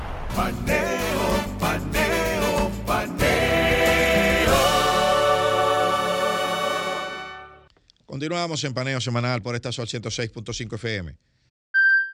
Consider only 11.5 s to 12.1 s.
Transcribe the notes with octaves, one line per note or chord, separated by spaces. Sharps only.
G6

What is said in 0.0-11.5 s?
Paneo, paneo, paneo. Continuamos en paneo semanal por esta Sol 106.5 FM.